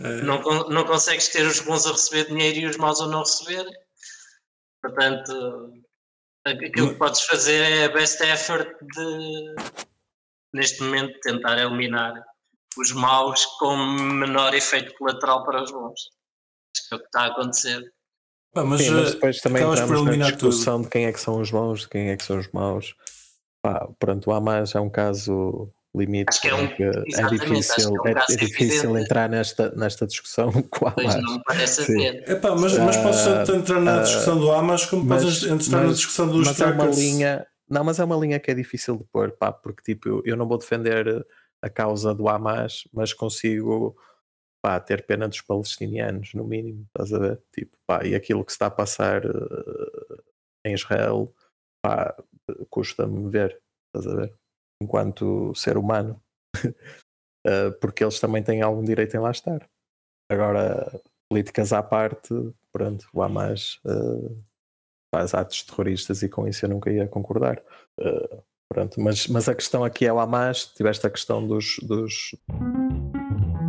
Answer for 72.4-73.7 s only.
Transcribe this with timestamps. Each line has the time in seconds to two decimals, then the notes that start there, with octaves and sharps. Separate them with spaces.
72.48 D1
72.61 B3
72.74 C4
72.90 C#2
73.14 C#4
73.30 G#2
73.42 E2
73.55 E3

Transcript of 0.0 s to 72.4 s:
É... Não, não consegues ter os bons a receber dinheiro e os maus a não receber. Portanto, Aquilo que podes fazer é a best effort de, neste momento, tentar eliminar os maus com menor efeito colateral para os bons. Acho que é o que está a acontecer. Pá, mas, Sim, mas eh, depois também entramos na discussão tudo. de quem é que são os bons, de quem é que são os maus. Pá, pronto, o Hamas é um caso limite. Acho que é, um, é difícil, é, um é, é difícil entrar nesta, nesta discussão com o Hamas. Pois não me parece ser. Epá, mas, mas podes uh, entrar na uh, discussão do Hamas como mas, podes entrar mas, na discussão dos mas é uma linha Não, mas é uma linha que é difícil de pôr, pá, porque tipo, eu, eu não vou defender a causa do Hamas, mas consigo pá, ter pena dos palestinianos, no mínimo, estás a ver? Tipo, pá, e aquilo que se está a passar uh, em Israel, pá, custa-me ver, estás a ver? enquanto ser humano, uh, porque eles também têm algum direito em lá estar. Agora, políticas à parte, pronto, o Hamas uh, faz atos terroristas e com isso eu nunca ia concordar. Uh, pronto, mas, mas a questão aqui é o Hamas, tiveste a questão dos, dos,